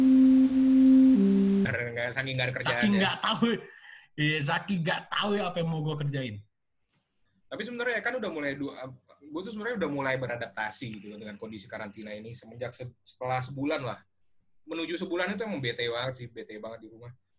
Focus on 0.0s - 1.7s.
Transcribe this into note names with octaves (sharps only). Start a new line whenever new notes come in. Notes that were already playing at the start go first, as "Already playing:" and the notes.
Already playing: C4
C4
G3